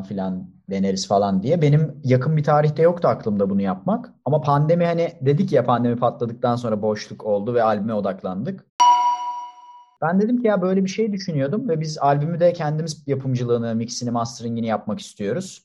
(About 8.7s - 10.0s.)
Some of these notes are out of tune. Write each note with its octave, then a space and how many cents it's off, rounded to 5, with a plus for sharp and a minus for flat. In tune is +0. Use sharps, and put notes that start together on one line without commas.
F#5 -20 B5 -25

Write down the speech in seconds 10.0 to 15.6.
Ben dedim ki ya böyle bir şey düşünüyordum ve biz albümü de kendimiz yapımcılığını, mixini, masteringini yapmak istiyoruz.